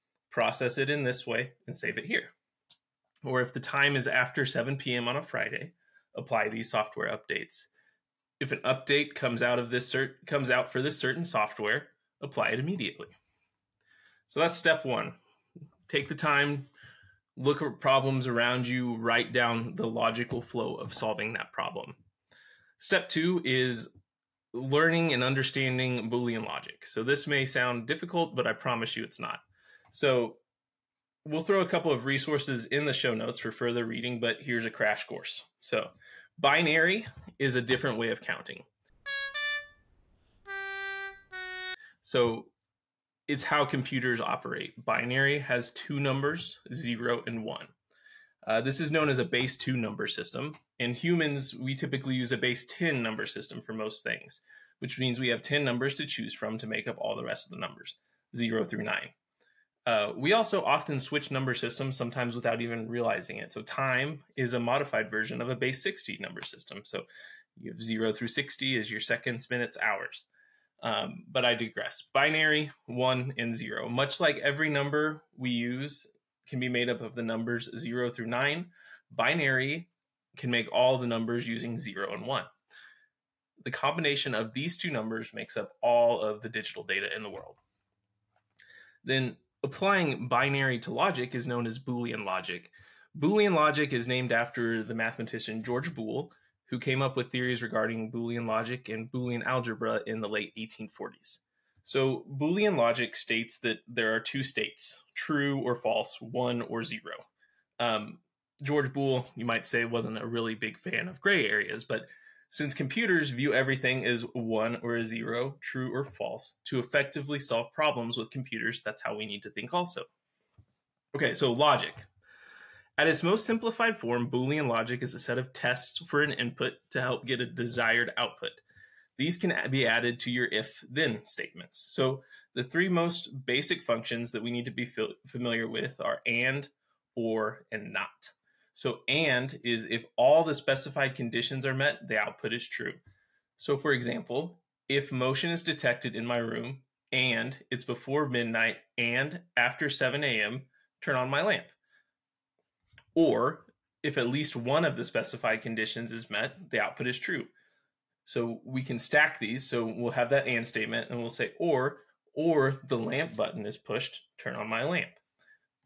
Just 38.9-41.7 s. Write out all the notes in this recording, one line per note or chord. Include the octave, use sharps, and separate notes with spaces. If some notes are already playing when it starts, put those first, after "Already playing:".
C#5
D5
G4
F#4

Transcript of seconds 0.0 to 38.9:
process it in this way and save it here. Or if the time is after 7 p.m. on a Friday, apply these software updates. If an update comes out of this cert- comes out for this certain software, apply it immediately. So that's step 1. Take the time look at problems around you, write down the logical flow of solving that problem. Step two is learning and understanding Boolean logic. So this may sound difficult, but I promise you it's not. So we'll throw a couple of resources in the show notes for further reading, but here's a crash course. So binary is a different way of counting.